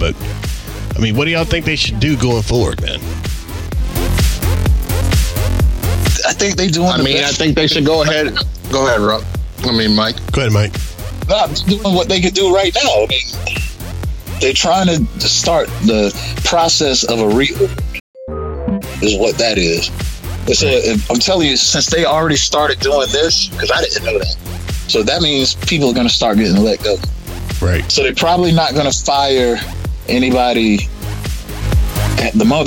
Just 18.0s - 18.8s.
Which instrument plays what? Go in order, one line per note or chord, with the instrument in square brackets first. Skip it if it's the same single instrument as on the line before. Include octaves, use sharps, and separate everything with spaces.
[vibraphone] C5
[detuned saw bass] D#2 [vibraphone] G4 A4 D#6
[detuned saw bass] C#2 [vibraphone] B4 E5
[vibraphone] F#3 [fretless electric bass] G3 A#3